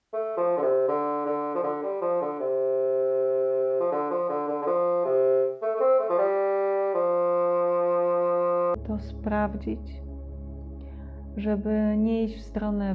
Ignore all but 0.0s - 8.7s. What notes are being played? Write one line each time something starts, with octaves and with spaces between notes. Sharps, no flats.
A3
F3
D3
C3
D3
D3
F3
D3
G3
F3
D3
C3
F3
D3
F3
D3
D3
D3
F3
C3
A3
A3
C4
A3
F3
G3
F3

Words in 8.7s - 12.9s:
to sprawdzić, żeby nie iść w stronę